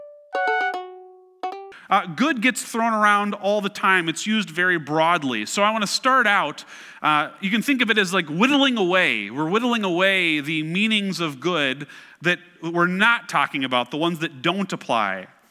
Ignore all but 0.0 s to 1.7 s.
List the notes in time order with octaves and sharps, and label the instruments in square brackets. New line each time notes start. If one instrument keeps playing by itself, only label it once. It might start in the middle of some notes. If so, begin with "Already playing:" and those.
Already playing: [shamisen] D5
[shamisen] C#5 [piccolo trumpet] F#5
[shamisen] A4
G4
F#4
F#4
G4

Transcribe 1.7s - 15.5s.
uh, good gets thrown around all the time. It's used very broadly. So I want to start out, uh, you can think of it as like whittling away. We're whittling away the meanings of good that we're not talking about, the ones that don't apply.